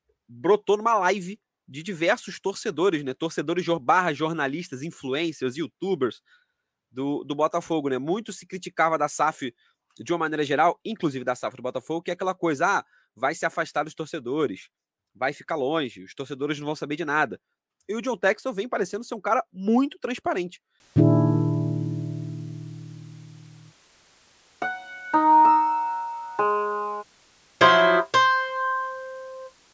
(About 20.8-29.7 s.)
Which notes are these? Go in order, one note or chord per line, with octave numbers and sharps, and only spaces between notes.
A#2 D#3 D4 E4 G#4
F#5
D#4
E6
G#3
F3 F#3 E4 C5
C5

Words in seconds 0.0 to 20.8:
brotou numa live de diversos torcedores, né, torcedores barra jornalistas, influencers, youtubers do, do Botafogo, né, muito se criticava da SAF de uma maneira geral, inclusive da SAF do Botafogo, que é aquela coisa, ah, vai se afastar dos torcedores, vai ficar longe, os torcedores não vão saber de nada. E o John Texton vem parecendo ser um cara muito transparente,